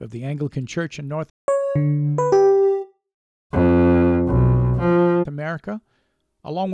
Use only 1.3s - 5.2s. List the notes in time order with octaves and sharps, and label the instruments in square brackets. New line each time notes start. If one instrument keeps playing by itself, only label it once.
[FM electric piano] C#5
D3
B4
G4
[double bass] F2
B1
F3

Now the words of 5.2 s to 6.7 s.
America, along